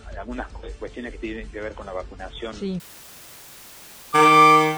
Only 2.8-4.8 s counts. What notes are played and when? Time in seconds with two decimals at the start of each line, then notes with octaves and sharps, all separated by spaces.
4.14 D#3 D6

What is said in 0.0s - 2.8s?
algunas cuestiones que tienen que ver con la vacunación